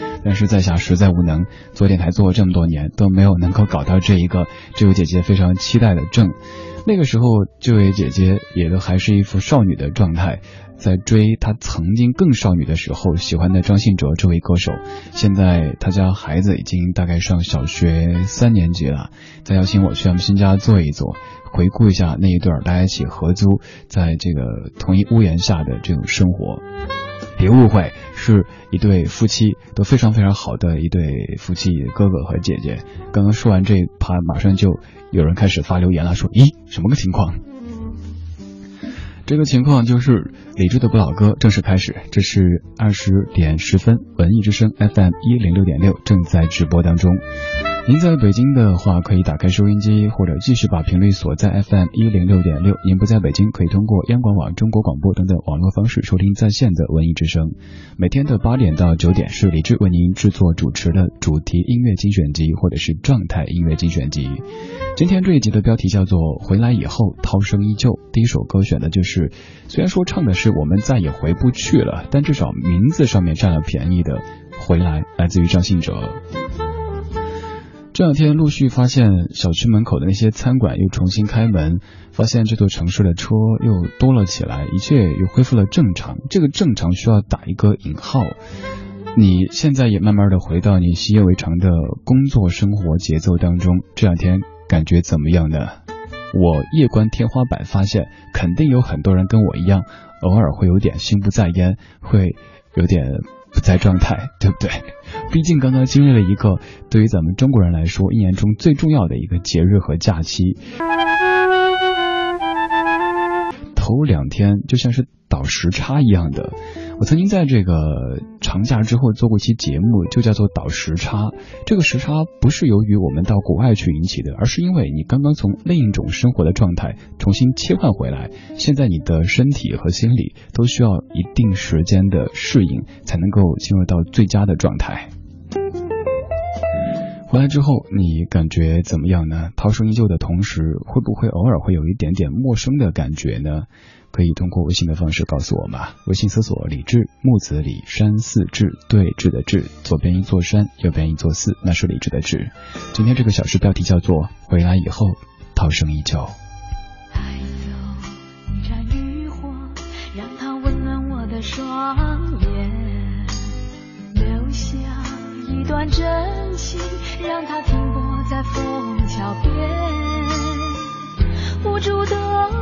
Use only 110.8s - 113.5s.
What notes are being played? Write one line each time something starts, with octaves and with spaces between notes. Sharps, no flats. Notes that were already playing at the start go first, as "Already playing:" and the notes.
Already playing: E4
G#5
G5
G#5
F#4
F#5
F#4
F4
E4 G5
A5
E4 A5
G#5
F4 A5
A5
A5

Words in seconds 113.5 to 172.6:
头两天就像是倒时差一样的。我曾经在这个长假之后做过一期节目，就叫做倒时差。这个时差不是由于我们到国外去引起的，而是因为你刚刚从另一种生活的状态重新切换回来，现在你的身体和心理都需要一定时间的适应，才能够进入到最佳的状态。回来之后，你感觉怎么样呢？涛声依旧的同时，会不会偶尔会有一点点陌生的感觉呢？可以通过微信的方式告诉我嘛？微信搜索“李志木子李山寺志对峙的志，左边一座山，右边一座寺，那是李志的志。今天这个小时标题叫做“回来以后，涛声依旧”。段真情。让它停泊在枫桥边，无助的